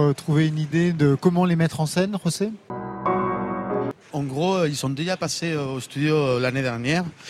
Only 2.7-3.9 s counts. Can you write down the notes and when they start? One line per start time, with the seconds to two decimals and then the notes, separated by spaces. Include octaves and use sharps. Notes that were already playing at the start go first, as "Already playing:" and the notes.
Already playing: C2 B2 F#3 B5
3.05 C2 B2 F#3 C#6
3.70 B2 G#3 C#4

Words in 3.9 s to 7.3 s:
En gros, euh, ils sont déjà passés euh, au studio l'année dernière.